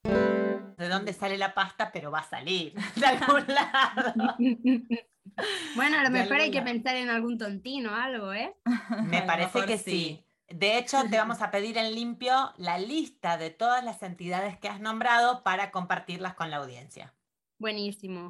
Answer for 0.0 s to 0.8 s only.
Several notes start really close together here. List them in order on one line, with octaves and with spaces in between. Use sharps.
A3 G3 C4 B4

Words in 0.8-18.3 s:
de dónde sale la pasta, pero va a salir de algún lado. Bueno, a lo De mejor hay que pensar en algún tontino o algo, ¿eh? Me parece que sí. sí. De hecho, te vamos a pedir en limpio la lista de todas las entidades que has nombrado para compartirlas con la audiencia. Buenísimo,